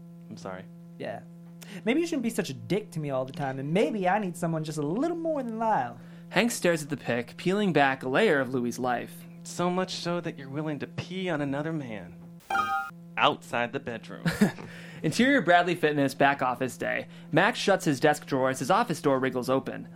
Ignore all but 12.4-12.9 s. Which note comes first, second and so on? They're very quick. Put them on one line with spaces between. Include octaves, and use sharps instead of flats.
G5 F6 D#6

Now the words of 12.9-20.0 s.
Outside the bedroom. Interior Bradley Fitness back office day. Max shuts his desk drawer as his office door wriggles open.